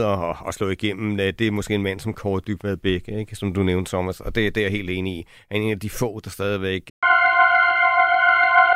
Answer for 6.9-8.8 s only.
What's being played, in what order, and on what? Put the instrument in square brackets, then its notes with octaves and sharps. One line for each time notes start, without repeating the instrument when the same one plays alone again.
[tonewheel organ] F5 F#5 C6